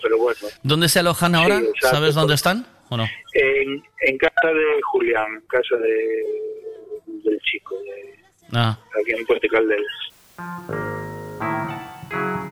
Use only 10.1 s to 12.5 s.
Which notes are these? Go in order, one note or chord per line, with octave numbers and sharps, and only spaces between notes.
F3
G#1 A#3
A2 D#3 A#3 E4
F#5 A5
C#3 F#3 E4 G#4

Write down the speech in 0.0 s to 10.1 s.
Pero bueno, ¿Dónde se alojan ahora? Sí, exacto. ¿Sabes dónde están o no? en, en casa de Julián, en casa de, del chico, de, Ah, aquí en Puerto Caldelas,